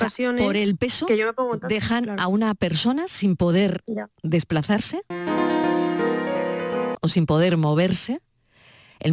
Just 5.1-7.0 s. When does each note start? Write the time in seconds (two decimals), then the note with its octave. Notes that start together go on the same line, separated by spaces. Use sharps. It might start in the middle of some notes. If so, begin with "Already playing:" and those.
Already playing: F3 F4
5.27 G#3 B3 D#4
5.38 F4
5.50 D#4
5.64 F3 F4
5.99 G#3 B3 A#4
6.27 C#5
6.35 F3 B4
6.60 B4
6.72 G#3 B3